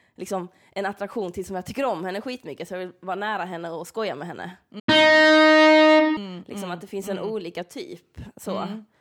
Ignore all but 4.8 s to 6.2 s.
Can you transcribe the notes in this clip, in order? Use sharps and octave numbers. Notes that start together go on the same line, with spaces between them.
D#4